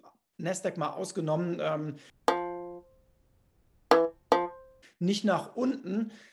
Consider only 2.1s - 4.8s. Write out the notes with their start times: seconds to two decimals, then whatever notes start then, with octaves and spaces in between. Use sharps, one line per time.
2.28 F3
3.91 E3
4.32 F3